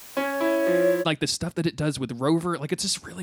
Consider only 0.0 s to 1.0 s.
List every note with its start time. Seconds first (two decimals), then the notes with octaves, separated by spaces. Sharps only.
0.16 C#4 C#5
0.41 E4
0.67 F3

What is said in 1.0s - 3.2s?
like the stuff that it does with Rover? Like, it's just really